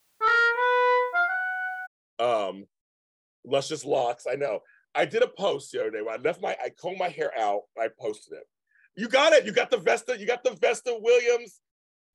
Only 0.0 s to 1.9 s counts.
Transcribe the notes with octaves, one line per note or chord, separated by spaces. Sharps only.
A4
A#4
B4
F5
F#5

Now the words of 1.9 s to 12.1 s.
Um, luscious locks. I know. I did a post the other day when I left my, I combed my hair out. I posted it. You got it. You got the Vesta. You got the Vesta Williams